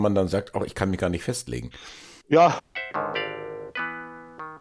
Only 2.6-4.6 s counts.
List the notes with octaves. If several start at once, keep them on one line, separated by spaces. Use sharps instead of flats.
C5 E5 F#5
C#2 G#2 D3 D#3
G#1 D3 G4 D5 F5
E3 B3 B4
D#3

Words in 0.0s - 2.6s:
man dann sagt, auch ich kann mich gar nicht festlegen. Ja,